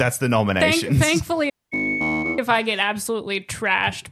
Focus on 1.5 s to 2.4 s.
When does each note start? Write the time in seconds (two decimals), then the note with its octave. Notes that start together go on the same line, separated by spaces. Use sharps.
1.72 G#1 C#7
2.00 D#2
2.24 E2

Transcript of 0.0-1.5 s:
that's the Thank, nominations. thankfully,